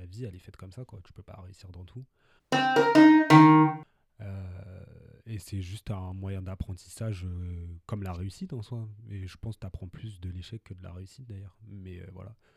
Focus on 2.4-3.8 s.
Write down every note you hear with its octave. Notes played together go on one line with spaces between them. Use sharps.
C4
A#4
D#4
D#3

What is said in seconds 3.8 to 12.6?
Euh, et c'est juste un moyen d'apprentissage euh, comme la réussite en soi. Et je pense que tu apprends plus de l'échec que de la réussite d'ailleurs. Mais euh, voilà.